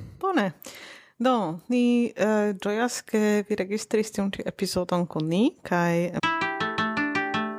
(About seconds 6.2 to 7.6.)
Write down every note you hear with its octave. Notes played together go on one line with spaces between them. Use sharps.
E4
G4
A3
A3
D4
G4
A3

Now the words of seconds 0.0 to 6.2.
Bone. Do, ni uh, eh, gioias che vi registris tiun ci episodon con ni, cae eh,